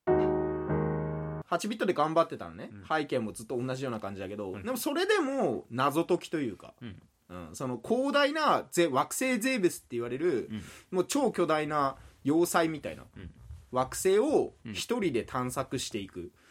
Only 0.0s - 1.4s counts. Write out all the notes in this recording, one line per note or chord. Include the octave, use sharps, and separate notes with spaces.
D#2 D#3 G#3 D#4 F#4
D#2 D#3 G#3